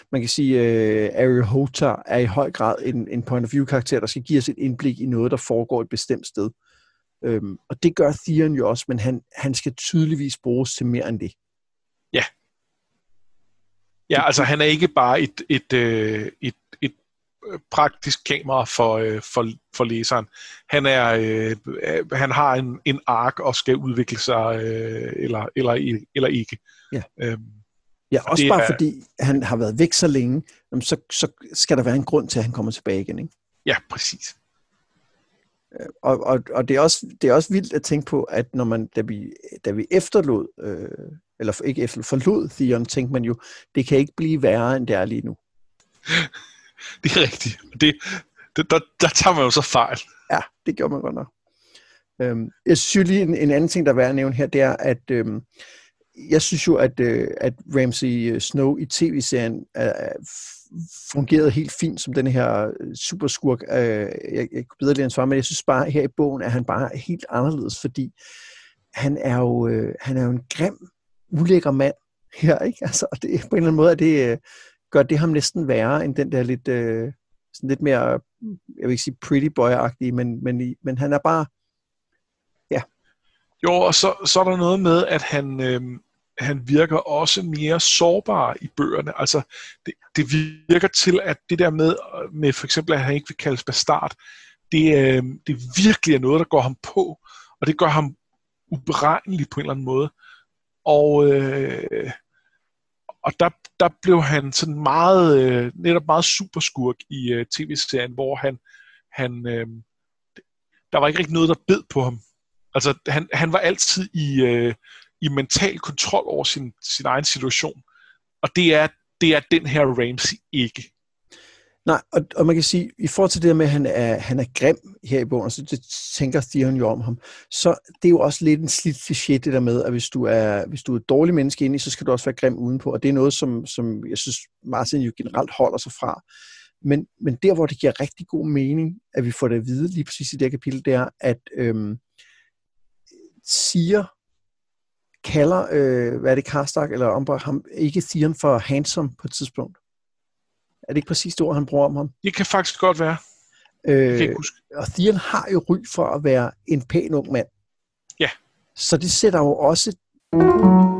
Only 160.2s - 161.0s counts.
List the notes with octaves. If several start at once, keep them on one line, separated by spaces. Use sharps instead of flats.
E3
F#4
F4
A3
F#3